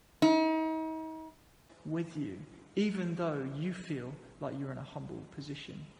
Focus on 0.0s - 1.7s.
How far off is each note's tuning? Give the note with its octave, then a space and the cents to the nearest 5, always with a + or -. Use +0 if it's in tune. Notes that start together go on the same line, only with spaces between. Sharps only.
D#4 +40